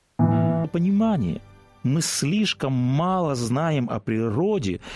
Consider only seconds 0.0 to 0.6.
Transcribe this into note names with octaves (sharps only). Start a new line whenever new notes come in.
E3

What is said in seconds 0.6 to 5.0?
понимания. Мы слишком мало знаем о природе,